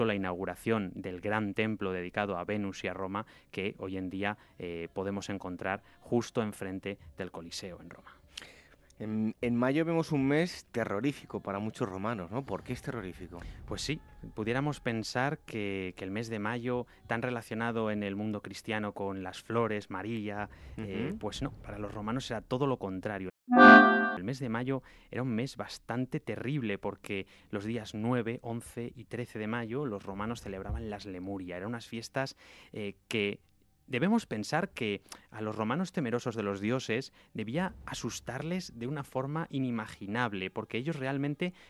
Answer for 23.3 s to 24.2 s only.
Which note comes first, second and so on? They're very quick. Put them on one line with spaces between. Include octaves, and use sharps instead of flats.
B3 D4 F3 G4 A3